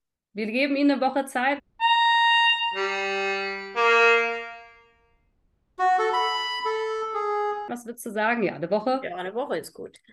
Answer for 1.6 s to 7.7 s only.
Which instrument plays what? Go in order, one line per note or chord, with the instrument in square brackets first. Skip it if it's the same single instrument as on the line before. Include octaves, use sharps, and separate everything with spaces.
[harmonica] A#5
G3
A#3
[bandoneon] F#4
A4
B5
A4
G#4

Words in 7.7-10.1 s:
Was würdest du sagen? Ja, eine Woche? Ja, eine Woche ist gut.